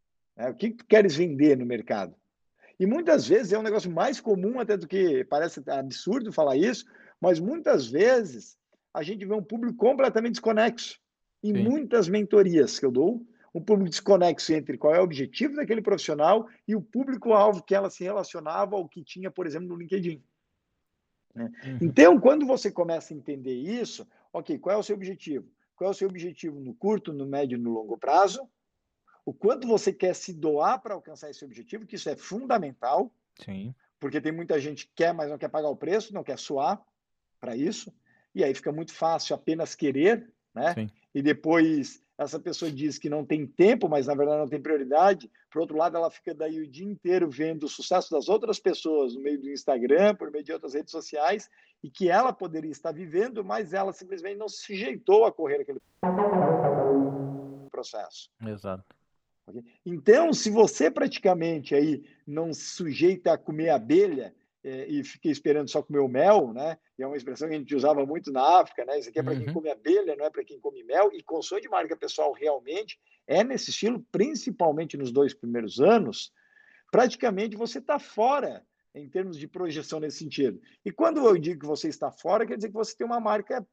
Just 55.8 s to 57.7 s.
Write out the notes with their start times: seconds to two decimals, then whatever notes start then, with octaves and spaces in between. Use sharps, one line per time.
56.03 F#3
56.18 G#3
56.32 F#3
56.41 D3
56.48 E3
56.63 D3
56.78 C#3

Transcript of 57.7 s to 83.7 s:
processo. Exato. Então, se você praticamente aí não se sujeita a comer abelha, e fiquei esperando só comer o mel, né? E é uma expressão que a gente usava muito na África, né? Isso aqui é para uhum. quem come abelha, não é para quem come mel. E consumo de marca pessoal realmente é nesse estilo, principalmente nos dois primeiros anos. Praticamente você está fora em termos de projeção nesse sentido. E quando eu digo que você está fora, quer dizer que você tem uma marca